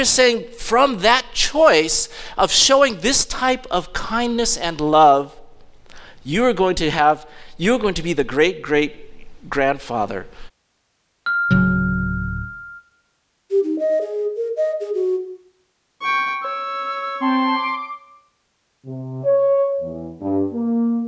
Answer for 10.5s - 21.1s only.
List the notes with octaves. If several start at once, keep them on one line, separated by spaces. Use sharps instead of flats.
F6
D1 C#3 F#3
G4
D#4
D#5
G#4
A#4
D#5
G#4
F#4
G5 C#6
C#5 E6
C4 G5 A5 C6
D6
C3
C#5
E2
G2
A#3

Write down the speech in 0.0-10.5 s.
is saying, from that choice of showing this type of kindness and love, you are going to have, you are going to be the great great grandfather